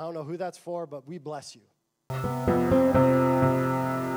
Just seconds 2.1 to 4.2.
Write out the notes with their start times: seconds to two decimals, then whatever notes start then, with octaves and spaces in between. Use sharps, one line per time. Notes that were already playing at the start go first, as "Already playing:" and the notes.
Already playing: C3
2.24 B3
2.48 F2 B3
2.72 C4
2.95 C3 C4
3.42 C3